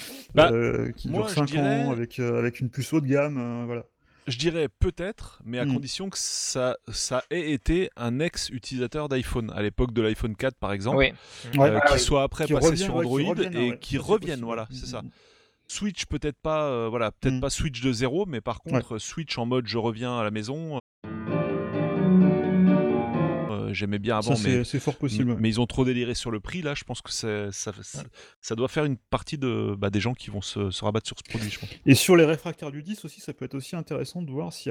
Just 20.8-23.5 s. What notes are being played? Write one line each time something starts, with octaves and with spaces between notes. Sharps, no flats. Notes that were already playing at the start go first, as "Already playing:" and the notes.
A2
F3 A#3 D4 G4
A2
F3 A#3 D4 G4
F#3
A#3 D4 F#4 A4
F#3
A#3 D4 F#4 A4
A#2
F3 A#3 C#4 E4